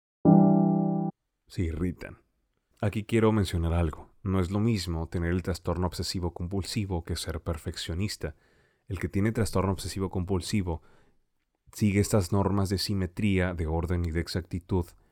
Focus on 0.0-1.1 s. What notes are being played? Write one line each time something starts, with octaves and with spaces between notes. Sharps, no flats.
E3 G3 D4 G4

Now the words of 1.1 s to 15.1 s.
se irritan. Aquí quiero mencionar algo. No es lo mismo tener el trastorno obsesivo compulsivo que ser perfeccionista. El que tiene trastorno obsesivo compulsivo sigue estas normas de simetría, de orden y de exactitud,